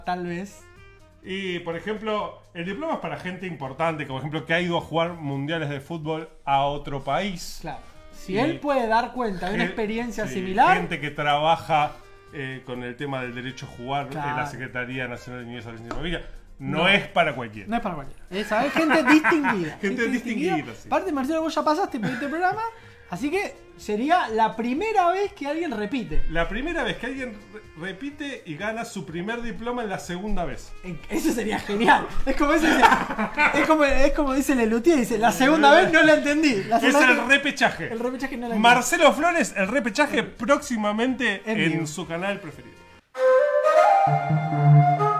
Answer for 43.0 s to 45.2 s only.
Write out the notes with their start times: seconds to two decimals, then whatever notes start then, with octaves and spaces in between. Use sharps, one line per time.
43.16 C5
43.39 D5
43.61 D#5
43.75 F5
43.84 G#5
43.88 G5
44.07 D3 F5
44.30 D#3
44.52 D3
44.98 G#4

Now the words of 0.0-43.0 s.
Tal vez. Y por ejemplo, el diploma es para gente importante, como ejemplo que ha ido a jugar mundiales de fútbol a otro país. Claro. Si Y- él puede dar cuenta de una experiencia sí, similar, Gente que trabaja eh, con el tema del derecho a jugar en la Secretaría Nacional de Niñez, Familia. No, No. es para cualquiera. no es para cualquiera. Es gente distinguida. Gente distinguida, sí. Aparte, Marcelo, vos ya pasaste por este programa, así que sería la primera vez que alguien repite. La primera vez que alguien re- repite y gana su primer diploma en la segunda vez. Eso sería genial. Es como, ese- es como, es como dice Lelutier, dice, la segunda vez no la entendí. La Es el repechaje. El repechaje no la entendí. Marcelo Flores, el repechaje próximamente En su canal preferido.